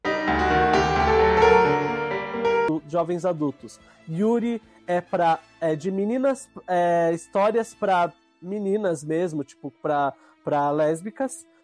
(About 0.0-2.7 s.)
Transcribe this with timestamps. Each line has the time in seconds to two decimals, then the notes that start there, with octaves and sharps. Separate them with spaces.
0.05 G3 D#4
0.27 D2
0.39 F#4
0.50 D#3
0.73 D2 G4
0.96 D2 G4
1.07 A4
1.19 F#3
1.37 A4
1.42 F#3 A#4
1.65 D3
1.88 A#3
2.11 G3
2.34 A#3
2.45 A#4